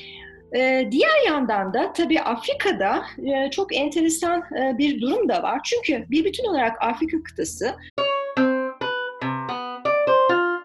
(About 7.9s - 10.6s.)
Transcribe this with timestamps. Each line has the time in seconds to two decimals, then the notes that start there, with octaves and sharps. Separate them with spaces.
7.98 C#5
8.37 C4
8.81 B4
9.21 C3
9.49 B3
9.85 D5
10.07 C5
10.29 F4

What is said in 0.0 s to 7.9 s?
Ee, diğer yandan da tabii Afrika'da e, çok enteresan e, bir durum da var. Çünkü bir bütün olarak Afrika kıtası